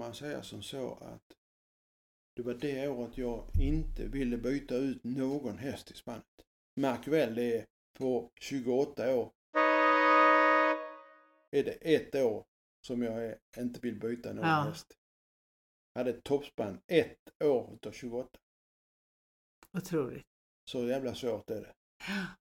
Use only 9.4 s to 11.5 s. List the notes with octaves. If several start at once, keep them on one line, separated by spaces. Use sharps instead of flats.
D#4 B4 C#5 D#5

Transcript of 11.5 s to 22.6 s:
är det ett år som jag är, inte vill byta någon Ja. häst. Jag hade ett toppspann ett år utav 28. Otroligt. Så jävla svårt är det.